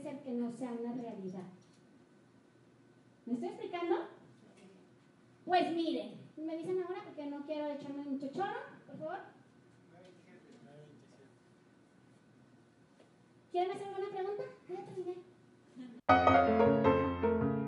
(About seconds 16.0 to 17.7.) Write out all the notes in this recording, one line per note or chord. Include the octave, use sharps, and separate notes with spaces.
F2 D#5 F#5
F2 D#5
C#5 F5
A3
A#4 C#5
C#3
F2 A4 C5
F2
A3 A#4
C#3